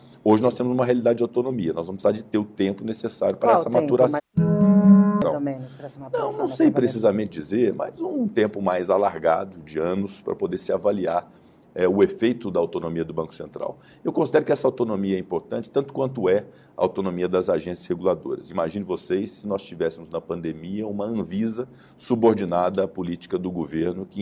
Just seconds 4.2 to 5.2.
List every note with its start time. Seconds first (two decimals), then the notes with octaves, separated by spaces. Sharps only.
4.37 E3 G#3
4.61 G3
4.84 G3